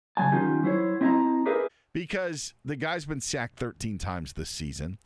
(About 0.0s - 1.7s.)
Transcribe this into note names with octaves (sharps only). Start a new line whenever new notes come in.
C#3 E3 F#3 G#5 A5
D#3 F#3 C#4 D#4 F4 G4
F#3 E4 C5 C#5
C4 E4 D#5 E5 A5 A#5
G4 G#4 A#4 B4 E5